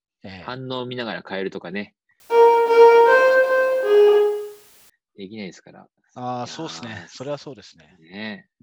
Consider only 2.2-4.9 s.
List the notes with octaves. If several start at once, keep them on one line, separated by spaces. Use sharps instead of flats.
A#4
A#4
C5
C5
G#4